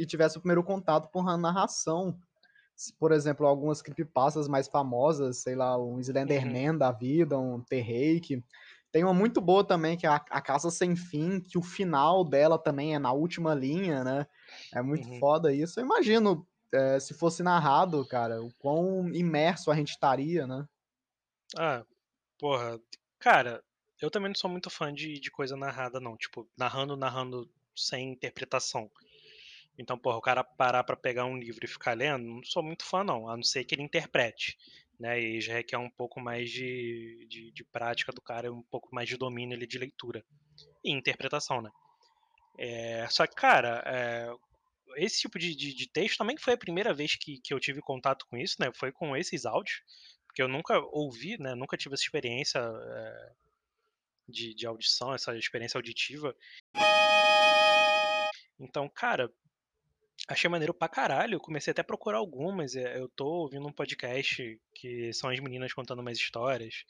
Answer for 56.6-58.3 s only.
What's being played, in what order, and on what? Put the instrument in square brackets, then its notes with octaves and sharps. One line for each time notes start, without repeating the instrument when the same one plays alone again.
[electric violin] D#5 G#5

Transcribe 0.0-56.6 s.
e tivesse o primeiro contato com a narração. Se, por exemplo, algumas creepypastas mais famosas, sei lá, um Slenderman uhum. da vida, um T-Rake. Tem uma muito boa também, que é a, a Casa Sem Fim, que o final dela também é na última linha, né? É muito uhum. foda isso. Eu imagino, é, se fosse narrado, cara, o quão imerso a gente estaria, né? Ah, porra. Cara, eu também não sou muito fã de, de coisa narrada, não. Tipo, narrando, narrando sem interpretação. Então, porra, o cara parar pra pegar um livro e ficar lendo, não sou muito fã, não. A não ser que ele interprete. Né, e já requer um pouco mais de, de, de prática do cara, um pouco mais de domínio ali de leitura e interpretação, né? É, só que, cara, é, esse tipo de, de, de, texto também foi a primeira vez que, que eu tive contato com isso, né? Foi com esses áudios, porque eu nunca ouvi, né? Nunca tive essa experiência é, de, de audição, essa experiência auditiva.